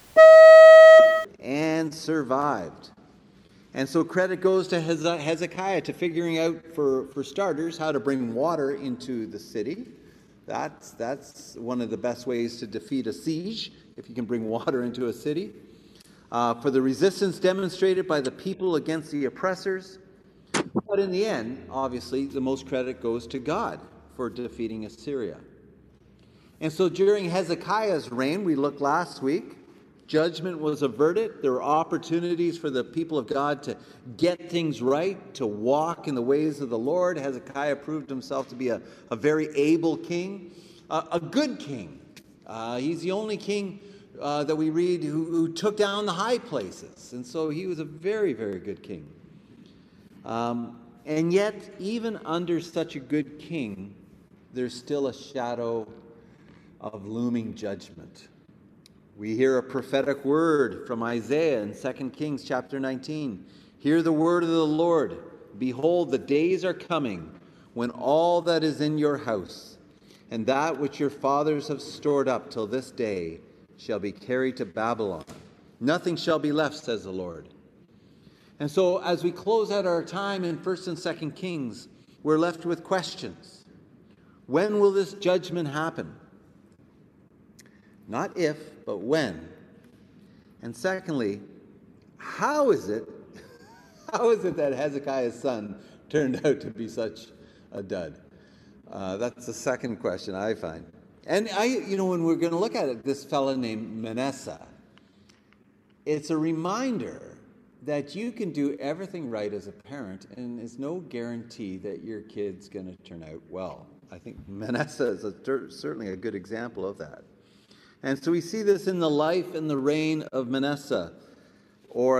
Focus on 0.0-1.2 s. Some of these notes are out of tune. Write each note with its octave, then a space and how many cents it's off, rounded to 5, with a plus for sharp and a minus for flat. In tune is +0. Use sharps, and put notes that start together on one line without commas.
D#5 +45